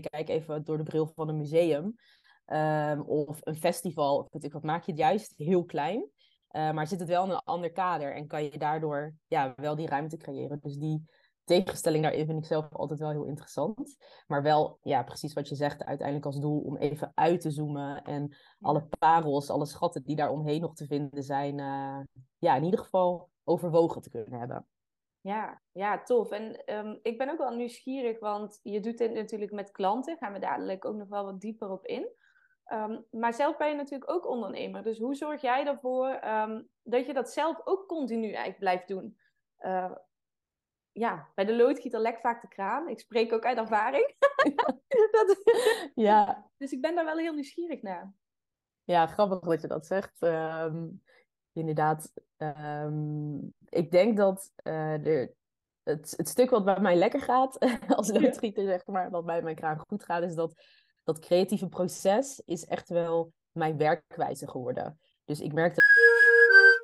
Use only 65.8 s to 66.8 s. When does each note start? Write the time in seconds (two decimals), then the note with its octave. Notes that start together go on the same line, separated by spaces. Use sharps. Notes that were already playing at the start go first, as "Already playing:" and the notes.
Already playing: G#6
65.98 A#4
66.23 A#4
66.48 G4 G6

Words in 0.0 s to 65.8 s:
kijk even door de bril van een museum. Um, of een festival, of wat maak je het juist heel klein. Uh, maar zit het wel in een ander kader en kan je daardoor ja, wel die ruimte creëren. Dus die tegenstelling daarin vind ik zelf altijd wel heel interessant. Maar wel, ja, precies wat je zegt, uiteindelijk als doel om even uit te zoomen. En alle parels, alle schatten die daar omheen nog te vinden zijn, uh, ja, in ieder geval overwogen te kunnen hebben. Ja, ja, tof. En um, ik ben ook wel nieuwsgierig, want je doet dit natuurlijk met klanten. Gaan we dadelijk ook nog wel wat dieper op in. Um, maar zelf ben je natuurlijk ook ondernemer. Dus hoe zorg jij ervoor um, dat je dat zelf ook continu eigenlijk blijft doen? Uh, ja, bij de loodgieter lekt vaak de kraan. Ik spreek ook uit ervaring. dat... ja. Dus ik ben daar wel heel nieuwsgierig naar. Ja, grappig dat je dat zegt. Um, inderdaad, ik denk dat uh, er, het, het stuk wat bij mij lekker gaat als loodgieter, zeg maar, wat bij mijn kraan goed gaat, is dat dat creatieve proces is echt wel mijn werkwijze geworden. Dus ik merkte